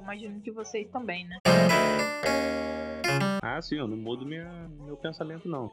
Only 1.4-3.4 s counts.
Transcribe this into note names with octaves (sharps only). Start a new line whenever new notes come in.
A2 C3 F3 G3 G#3 D#4
D2 D#3 E4 B4
D4
D#2 C#4
C#3 F4
G3